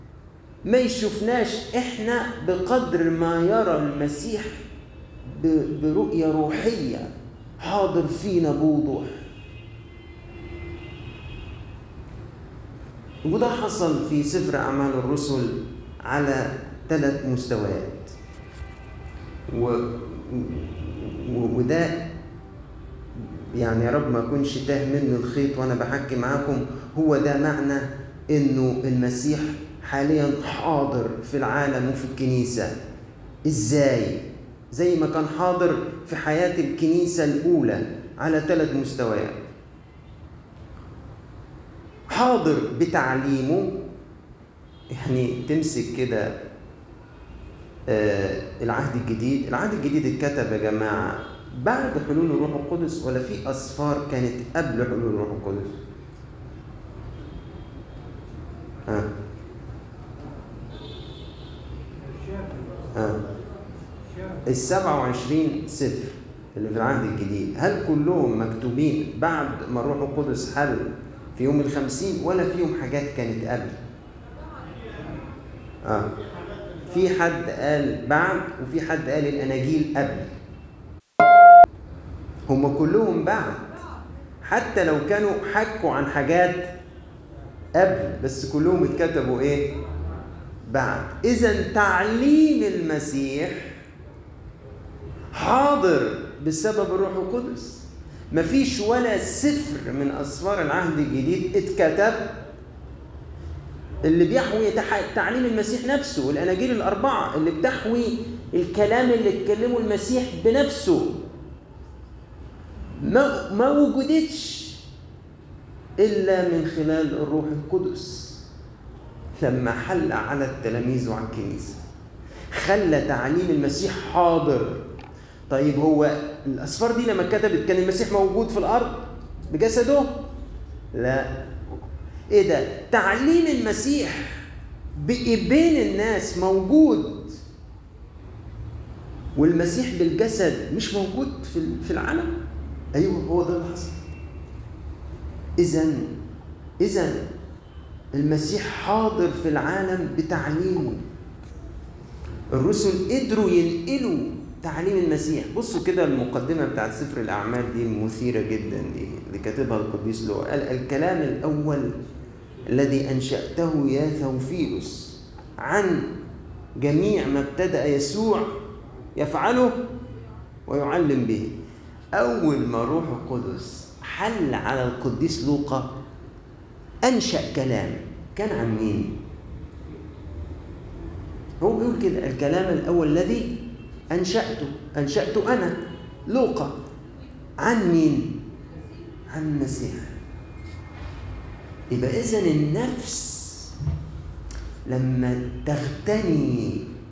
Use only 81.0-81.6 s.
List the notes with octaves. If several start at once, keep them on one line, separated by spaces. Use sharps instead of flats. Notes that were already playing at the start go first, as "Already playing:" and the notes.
F5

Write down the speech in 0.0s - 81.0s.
ما يشوفناش إحنا بقدر ما يرى المسيح برؤية روحية. حاضر فينا بوضوح. وده حصل في سفر أعمال الرسل على ثلاث مستويات. و... و... وده يعني يا رب ما أكونش تاه منه الخيط وأنا بحكي معاكم. هو ده معنى إنه المسيح حاليا حاضر في العالم وفي الكنيسة. إزاي؟ زي ما كان حاضر في حياة الكنيسة الأولى على ثلاث مستويات. حاضر بتعليمه يعني تمسك كده آه العهد الجديد. العهد الجديد اتكتب يا جماعة بعد حلول الروح القدس ولا في أسفار كانت قبل حلول الروح القدس؟ ها ها ال 27 سفر اللي في العهد الجديد. هل كلهم مكتوبين بعد ما الروح القدس حل في يوم الخمسين ولا فيهم حاجات كانت قبل؟ آه. في حد قال بعد وفي حد قال الأناجيل قبل.